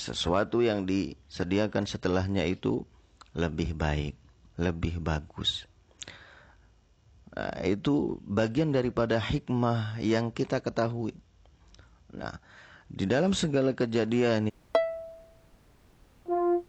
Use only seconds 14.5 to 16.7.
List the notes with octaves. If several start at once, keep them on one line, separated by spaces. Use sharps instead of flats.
E5
F4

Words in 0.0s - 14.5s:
sesuatu yang disediakan setelahnya itu lebih baik, lebih bagus. Nah, itu bagian daripada hikmah yang kita ketahui. Nah, di dalam segala kejadian